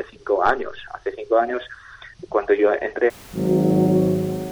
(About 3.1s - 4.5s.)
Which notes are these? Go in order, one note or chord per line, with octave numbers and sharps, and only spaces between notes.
G#1 F#3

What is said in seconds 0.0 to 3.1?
cinco años, hace cinco años, cuando yo entré